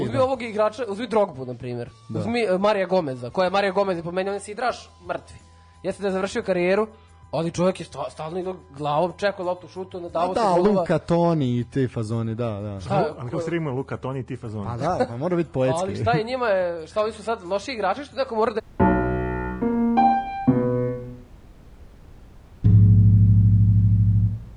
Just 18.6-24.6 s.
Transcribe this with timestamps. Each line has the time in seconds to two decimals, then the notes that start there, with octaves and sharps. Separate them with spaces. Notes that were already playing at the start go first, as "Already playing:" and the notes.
18.80 B1
19.62 A#3
19.97 G5
20.47 B2
22.64 A#1 G#2 G#3